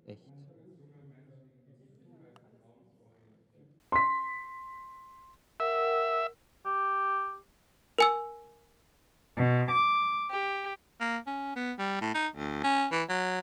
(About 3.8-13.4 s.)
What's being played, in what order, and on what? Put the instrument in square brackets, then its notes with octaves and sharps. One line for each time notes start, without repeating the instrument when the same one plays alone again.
[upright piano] C6 B6
[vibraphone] A#4 F#5 G5 [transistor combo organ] E5
[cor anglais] G4
[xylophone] A#4 G#5 E6
[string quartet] B2
D6
G4
[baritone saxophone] A#3
C#4
B3
G3
A2
D#4
D2
C#4
E3
F#3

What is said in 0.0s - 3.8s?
echt.